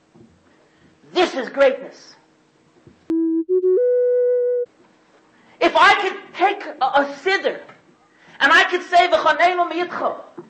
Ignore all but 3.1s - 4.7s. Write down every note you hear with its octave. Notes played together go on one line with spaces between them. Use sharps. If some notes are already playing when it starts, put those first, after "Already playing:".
Already playing: E4
F#4
F#4
B4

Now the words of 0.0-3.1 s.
This is greatness.